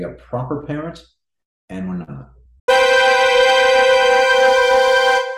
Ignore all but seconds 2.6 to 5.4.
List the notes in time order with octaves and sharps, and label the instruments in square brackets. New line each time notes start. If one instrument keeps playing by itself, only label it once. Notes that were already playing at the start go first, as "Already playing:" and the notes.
[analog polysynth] B4 C5 G5 G6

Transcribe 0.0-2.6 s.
a proper parent, and we're not,